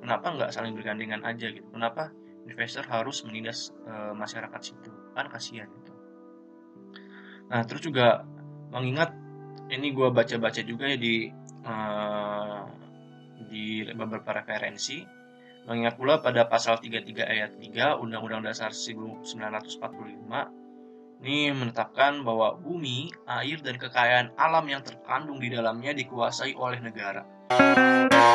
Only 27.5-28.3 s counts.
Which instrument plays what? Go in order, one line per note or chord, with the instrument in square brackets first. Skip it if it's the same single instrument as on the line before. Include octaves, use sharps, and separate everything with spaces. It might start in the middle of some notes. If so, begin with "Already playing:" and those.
Already playing: [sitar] B2
[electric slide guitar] C#4
C4
[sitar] A#2 [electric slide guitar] C#4